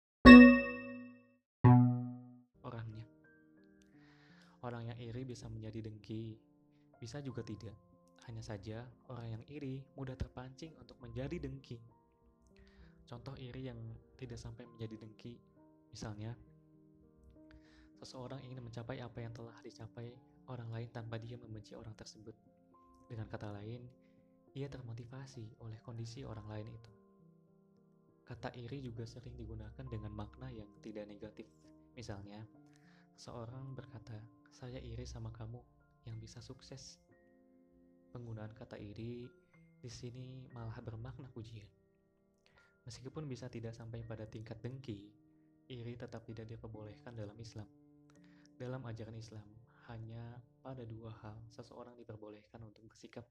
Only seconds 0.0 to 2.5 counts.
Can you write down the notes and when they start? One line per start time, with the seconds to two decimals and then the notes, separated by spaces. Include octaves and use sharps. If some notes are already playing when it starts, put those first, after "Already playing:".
0.25 A1 B3 C#5 A#6 E7
1.64 B2